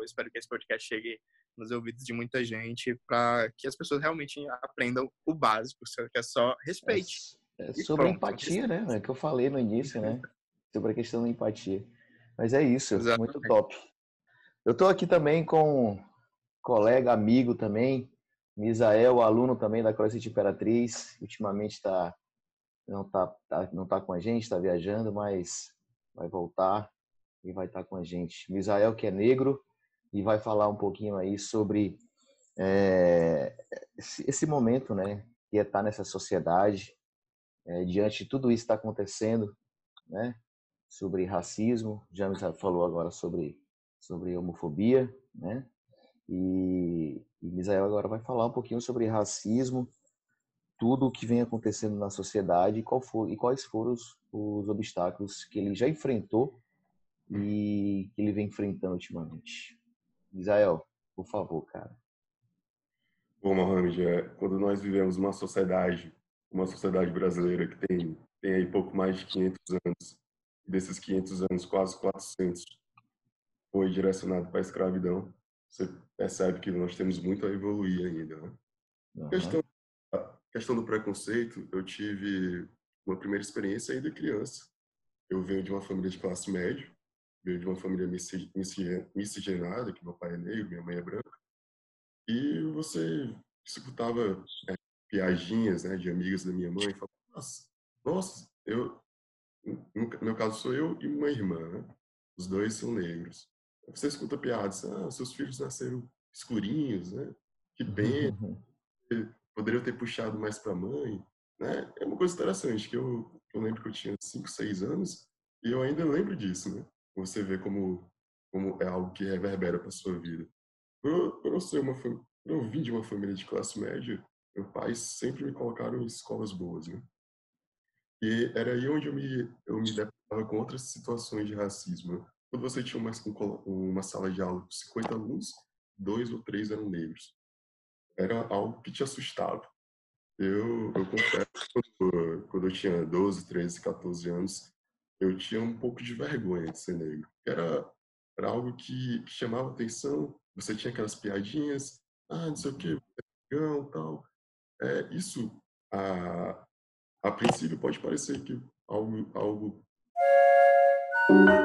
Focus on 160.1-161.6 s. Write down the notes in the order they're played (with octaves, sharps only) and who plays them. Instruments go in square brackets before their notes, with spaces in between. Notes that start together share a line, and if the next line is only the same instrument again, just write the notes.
[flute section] C#5 F5
A#5 F#6
[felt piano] G3 D4 F#4
[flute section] D#5 A5 [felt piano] F#6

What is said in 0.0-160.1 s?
Eu espero que esse podcast chegue nos ouvidos de muita gente para que as pessoas realmente aprendam o básico, que é só respeite. É sobre pronto. empatia, né? É que eu falei no início, né? Sobre a questão da empatia. Mas é isso, Exatamente. muito top. Eu estou aqui também com um colega, amigo também, Misael, aluno também da CrossFit Imperatriz. Ultimamente tá, não está tá, não tá com a gente, está viajando, mas vai voltar e vai estar tá com a gente. Misael, que é negro, e vai falar um pouquinho aí sobre é, esse, esse momento, né? Que é estar tá nessa sociedade, é, diante de tudo isso que está acontecendo, né, sobre racismo, já falou agora sobre, sobre homofobia, né, e, e Misael agora vai falar um pouquinho sobre racismo, tudo o que vem acontecendo na sociedade qual for, e quais foram os, os obstáculos que ele já enfrentou e que ele vem enfrentando ultimamente. Misael, por favor, cara. Bom, Mohamed, é, quando nós vivemos uma sociedade uma sociedade brasileira que tem, tem aí pouco mais de 500 anos, e desses 500 anos, quase 400 foi direcionado para a escravidão, você percebe que nós temos muito a evoluir ainda. Né? Uhum. Questão, a questão do preconceito, eu tive uma primeira experiência ainda criança. Eu venho de uma família de classe média, venho de uma família miscigenada, que meu pai é negro, minha mãe é branca, e você escutava é, piadinhas, né, de amigas da minha mãe, falando, nossa, nossa, eu, no meu caso sou eu e uma irmã, né? Os dois são negros. Você escuta piadas, ah, seus filhos nasceram escurinhos, né? Que bem, poderiam ter puxado mais para a mãe, né? É uma coisa interessante que eu, eu lembro que eu tinha 5, 6 anos e eu ainda lembro disso, né? Você vê como como é algo que reverbera para sua vida. Por, por eu ser uma por eu vim de uma família de classe média, meus pais sempre me colocaram em escolas boas, né? E era aí onde eu me eu me deparava com outras situações de racismo. Quando você tinha uma, uma sala de aula com 50 alunos, dois ou três eram negros. Era algo que te assustava. Eu, eu confesso, quando, eu tinha 12, 13, 14 anos, eu tinha um pouco de vergonha de ser negro. Era, era algo que, chamava atenção. Você tinha aquelas piadinhas, ah, não sei o que, negão, tal. É, isso, a, a princípio, pode parecer que algo, algo